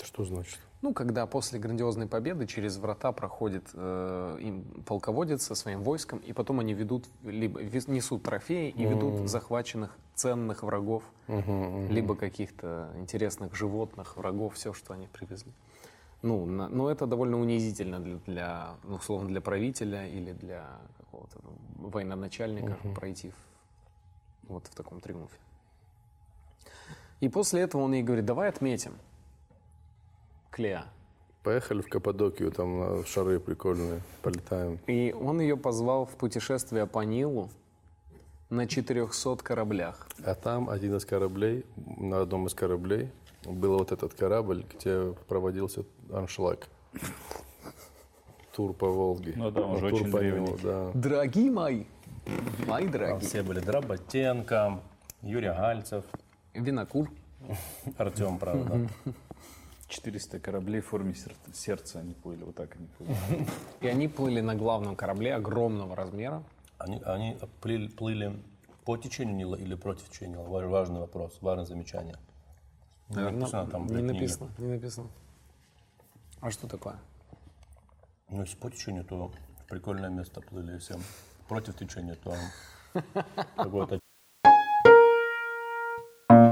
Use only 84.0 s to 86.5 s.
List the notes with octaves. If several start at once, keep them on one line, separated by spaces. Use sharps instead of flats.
G#5
A#4
A#2